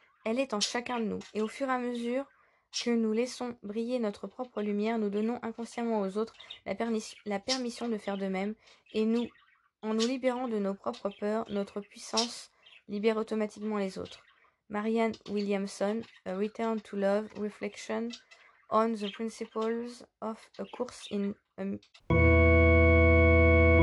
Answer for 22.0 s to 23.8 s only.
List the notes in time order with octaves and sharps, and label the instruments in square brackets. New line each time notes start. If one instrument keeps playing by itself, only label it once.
[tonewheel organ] E2 A#2 E3 E4 B4 C#6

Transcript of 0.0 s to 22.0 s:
elle est en chacun de nous. Et au fur et à mesure que nous laissons briller notre propre lumière, nous donnons inconsciemment aux autres la, la permission de faire de même, et nous, en nous libérant de nos propres peurs, notre puissance libère automatiquement les autres. Marianne Williamson, A Return to Love, Reflection on the Principles of a Course in, um,